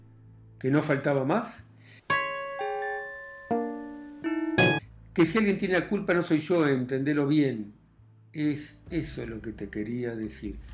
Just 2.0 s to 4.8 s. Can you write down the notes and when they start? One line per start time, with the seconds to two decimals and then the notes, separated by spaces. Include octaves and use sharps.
2.10 C#5 C6 G#6 B6
2.59 G#4 G5
2.82 A6
3.51 A#3 D4
4.24 D#4 E4
4.58 A1 B2 D3 F3 F#3 G#5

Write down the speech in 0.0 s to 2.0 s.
¿Que no faltaba más?